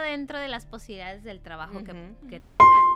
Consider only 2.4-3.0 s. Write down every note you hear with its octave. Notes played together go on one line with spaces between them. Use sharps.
C6